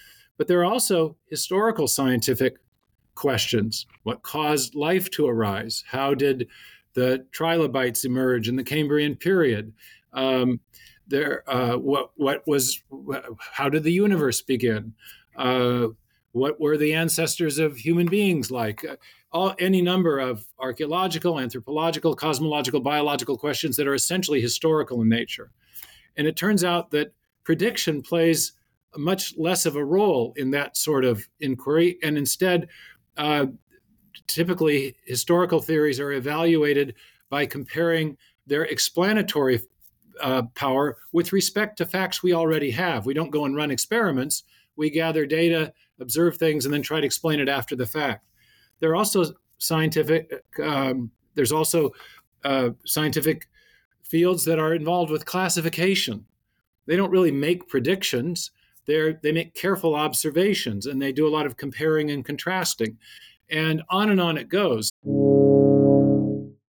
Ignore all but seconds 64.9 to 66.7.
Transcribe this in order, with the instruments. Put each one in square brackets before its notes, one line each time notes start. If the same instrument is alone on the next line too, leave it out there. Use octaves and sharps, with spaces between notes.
[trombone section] G#2 C#3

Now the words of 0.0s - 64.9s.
But there are also historical scientific questions. What caused life to arise? How did the trilobites emerge in the Cambrian period? Um, there, uh, what what was? How did the universe begin? Uh, what were the ancestors of human beings like? Uh, all, any number of archaeological, anthropological, cosmological, biological questions that are essentially historical in nature. And it turns out that prediction plays much less of a role in that sort of inquiry. And instead, uh, typically, historical theories are evaluated by comparing their explanatory uh, power with respect to facts we already have. We don't go and run experiments we gather data, observe things, and then try to explain it after the fact. There are also scientific. Um, there's also uh, scientific fields that are involved with classification. They don't really make predictions. They they make careful observations, and they do a lot of comparing and contrasting, and on and on it goes.